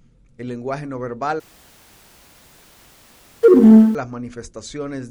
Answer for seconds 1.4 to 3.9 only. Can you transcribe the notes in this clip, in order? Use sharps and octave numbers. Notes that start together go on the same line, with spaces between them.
A#4
F#4
C4
A3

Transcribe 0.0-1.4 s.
el lenguaje no verbal,